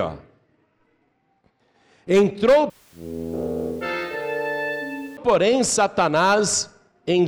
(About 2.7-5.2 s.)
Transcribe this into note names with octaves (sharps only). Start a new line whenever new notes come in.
E2
C2
F3 D#4 A4 F5
D3 A#4 A5
C#4